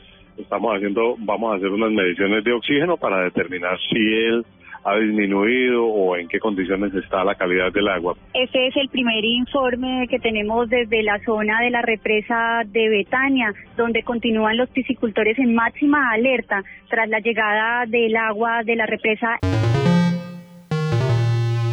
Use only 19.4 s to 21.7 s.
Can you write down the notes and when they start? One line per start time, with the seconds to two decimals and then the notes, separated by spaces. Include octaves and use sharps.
19.43 F#2
19.53 A2
19.63 A#2
19.75 C#3
19.86 F3
20.71 D#3
20.92 A#2
21.00 C3
21.09 A#2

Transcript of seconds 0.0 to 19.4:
Estamos haciendo, vamos a hacer unas mediciones de oxígeno para determinar si el ha disminuido o en qué condiciones está la calidad del agua. Este es el primer informe que tenemos desde la zona de la represa de Betania, donde continúan los piscicultores en máxima alerta tras la llegada del agua de la represa